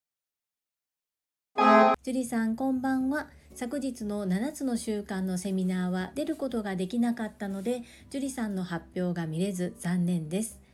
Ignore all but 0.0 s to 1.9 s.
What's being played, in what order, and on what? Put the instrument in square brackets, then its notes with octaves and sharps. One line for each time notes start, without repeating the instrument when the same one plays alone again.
[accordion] A3 C4 G#4 [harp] G#5